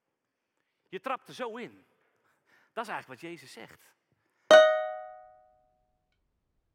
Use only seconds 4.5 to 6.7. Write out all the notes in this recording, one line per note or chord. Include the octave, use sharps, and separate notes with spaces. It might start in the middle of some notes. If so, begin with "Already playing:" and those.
D#5 F#5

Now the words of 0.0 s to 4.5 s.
Je trapt er zo in. Dat is eigenlijk wat Jezus zegt.